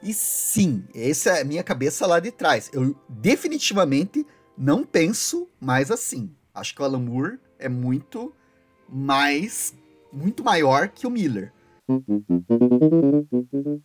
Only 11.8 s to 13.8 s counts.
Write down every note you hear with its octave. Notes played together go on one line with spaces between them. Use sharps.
C3
G#2
F2
A#2
B2
B2
D#3
E3
C#3
D3
B2
C#3
D3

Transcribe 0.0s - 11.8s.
E sim, essa é a minha cabeça lá de trás. Eu definitivamente não penso mais assim. Acho que o Alan Moore é muito mais, muito maior que o Miller.